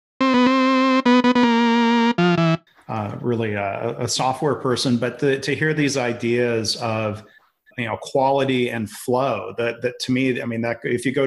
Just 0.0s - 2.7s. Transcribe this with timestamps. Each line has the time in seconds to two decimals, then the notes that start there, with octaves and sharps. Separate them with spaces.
0.21 C4
0.34 B3
0.46 C4
1.06 B3
1.24 B3
1.35 B3
1.43 A#3
2.18 F3
2.38 E3